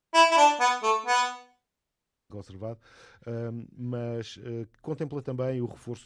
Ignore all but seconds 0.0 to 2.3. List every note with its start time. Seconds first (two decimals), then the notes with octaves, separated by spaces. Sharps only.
0.14 E4
0.31 E4
0.37 D4
0.60 B3
0.83 A3
1.06 B3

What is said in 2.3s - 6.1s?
conservado, uh, mas contempla também o reforço